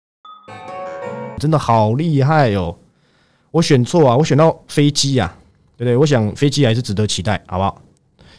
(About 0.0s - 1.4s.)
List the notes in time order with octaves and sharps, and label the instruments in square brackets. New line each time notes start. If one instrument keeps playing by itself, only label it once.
[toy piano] D#6
[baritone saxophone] A3 [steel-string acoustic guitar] C5 F#5 G5
[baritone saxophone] F#3 [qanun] C#5
[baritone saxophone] E2
[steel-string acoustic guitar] C3 A3 [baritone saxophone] F3 [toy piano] B4 E5 A#5